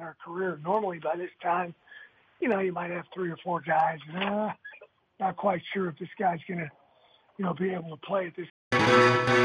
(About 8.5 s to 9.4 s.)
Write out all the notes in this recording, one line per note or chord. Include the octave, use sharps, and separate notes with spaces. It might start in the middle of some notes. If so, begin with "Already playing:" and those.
A#2
G#2
A#2
A#2